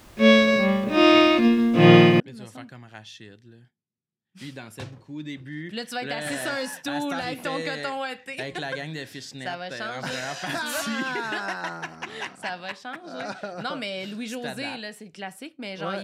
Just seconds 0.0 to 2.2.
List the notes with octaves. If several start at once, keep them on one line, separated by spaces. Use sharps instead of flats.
A3 C#5
G3
D#4 F4
A#3
A#2 D#3 F3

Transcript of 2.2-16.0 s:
Mais tu vas faire comme Rachid, là. Lui, il dansait beaucoup au début. Puis là, tu vas être Là, assis sur un stool temps, avec ton coton ouaté. Avec la gang de fishnet. Ça va euh, en changer. première partie. Ah! Ça va changer. Non, mais Louis-José, là, c'est le classique, mais genre, Ouais.